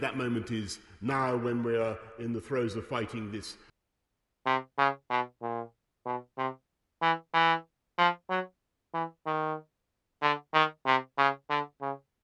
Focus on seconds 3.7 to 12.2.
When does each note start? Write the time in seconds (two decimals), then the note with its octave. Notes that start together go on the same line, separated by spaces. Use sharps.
4.46 C3
4.78 C#3
5.10 B2
5.42 A#2
6.06 B2
6.38 C3
7.02 E3
7.34 E3
7.98 F3
8.30 F#3
8.94 E3
9.26 D#3
10.22 D3
10.54 D#3
10.86 C3
11.18 C#3
11.50 D3
11.82 C#3